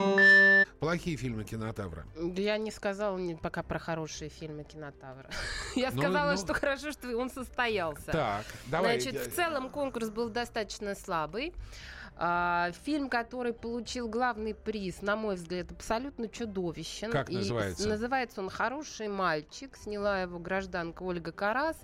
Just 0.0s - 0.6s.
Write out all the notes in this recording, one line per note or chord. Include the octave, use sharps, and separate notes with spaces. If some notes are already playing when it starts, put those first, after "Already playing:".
Already playing: G3
A6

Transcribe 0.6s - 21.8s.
Плохие фильмы кинотавра. Я не сказала пока про хорошие фильмы кинотавра. Я Ну, сказала, ну. что хорошо, что он состоялся. Так, давай. Значит, в целом конкурс был достаточно слабый. А, фильм, который получил главный приз, на мой взгляд, абсолютно чудовищен. Как называется? называется он «Хороший мальчик». Сняла его гражданка Ольга Карас.